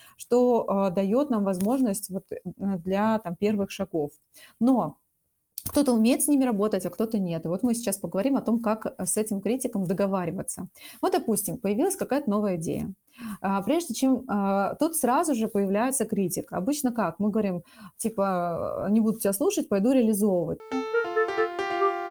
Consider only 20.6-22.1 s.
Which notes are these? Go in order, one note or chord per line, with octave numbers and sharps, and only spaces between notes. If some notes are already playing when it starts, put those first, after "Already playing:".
Already playing: A4
C4 A4
A#4
F4
A4
G4
F4 A4
G4
F4
G4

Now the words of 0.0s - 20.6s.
что э, дает нам возможность вот э, для там, первых шагов. Но кто-то умеет с ними работать, а кто-то нет. И вот мы сейчас поговорим о том, как с этим критиком договариваться. Вот, допустим, появилась какая-то новая идея. А, прежде чем а, тут сразу же появляется критик. Обычно как? Мы говорим, типа, не буду тебя слушать, пойду реализовывать.